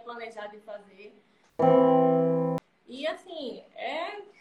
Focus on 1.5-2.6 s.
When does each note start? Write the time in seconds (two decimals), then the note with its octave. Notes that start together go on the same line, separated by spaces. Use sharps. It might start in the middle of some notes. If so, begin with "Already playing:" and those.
1.59 E3 C4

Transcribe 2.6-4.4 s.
E assim, é,